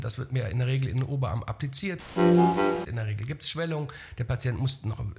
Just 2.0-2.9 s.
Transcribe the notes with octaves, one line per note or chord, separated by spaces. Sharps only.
G2 F3
F#2
G2